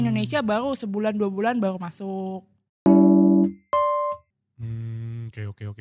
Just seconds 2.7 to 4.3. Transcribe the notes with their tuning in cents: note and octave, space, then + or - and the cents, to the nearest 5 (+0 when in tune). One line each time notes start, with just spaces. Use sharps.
G3 -20 C#4 +40 E4 +0
D5 +0 C6 +0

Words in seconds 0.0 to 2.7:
Indonesia baru sebulan dua bulan baru masuk